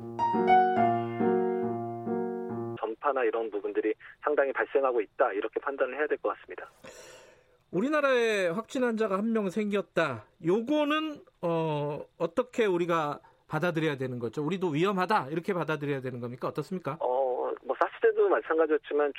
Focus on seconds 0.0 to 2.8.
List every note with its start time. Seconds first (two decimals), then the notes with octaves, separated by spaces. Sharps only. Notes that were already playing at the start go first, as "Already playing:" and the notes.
Already playing: A#2
0.19 A#5
0.33 F#3 A#3
0.47 F#5
0.76 A#2 F5
1.20 F#3 A#3
1.62 A#2
2.06 F#3 A#3
2.49 A#2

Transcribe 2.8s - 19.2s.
전파나 이런 부분들이 상당히 발생하고 있다 이렇게 판단을 해야 될것 같습니다. 우리나라에 확진 환자가 한명 생겼다. 요거는 어, 어떻게 우리가 받아들여야 되는 거죠? 우리도 위험하다 이렇게 받아들여야 되는 겁니까? 어떻습니까? 어, 때도 마찬가지였지만